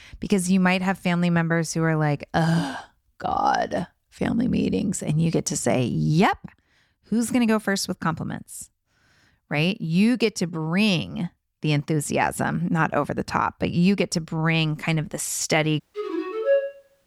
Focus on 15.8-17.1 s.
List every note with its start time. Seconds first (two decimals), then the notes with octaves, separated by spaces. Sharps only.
15.94 G#4
16.02 F#4
16.10 E4
16.16 F#4
16.31 A4
16.44 C#5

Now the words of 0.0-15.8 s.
Because you might have family members who are like, oh, God, family meetings. And you get to say, yep, who's going to go first with compliments? Right. You get to bring the enthusiasm, not over the top, but you get to bring kind of the steady,